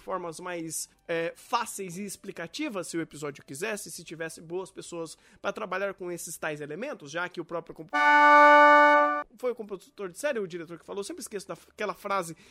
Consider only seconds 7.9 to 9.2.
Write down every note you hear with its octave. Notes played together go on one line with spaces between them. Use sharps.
D4 D5 F#5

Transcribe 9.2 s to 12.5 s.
foi o compositor de série, o diretor que falou, sempre esqueço daquela frase